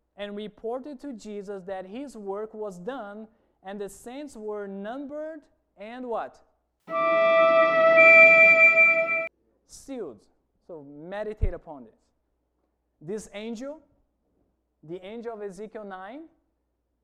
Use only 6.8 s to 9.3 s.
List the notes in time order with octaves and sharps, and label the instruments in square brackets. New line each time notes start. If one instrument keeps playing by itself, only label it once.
[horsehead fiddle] E5 [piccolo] D6
[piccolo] D7